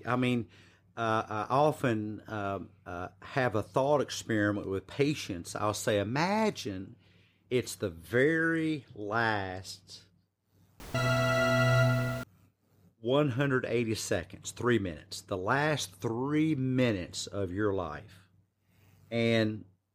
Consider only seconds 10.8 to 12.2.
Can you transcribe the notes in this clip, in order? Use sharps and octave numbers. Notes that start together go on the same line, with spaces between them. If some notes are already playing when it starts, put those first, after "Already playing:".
B2 E5 F6 B6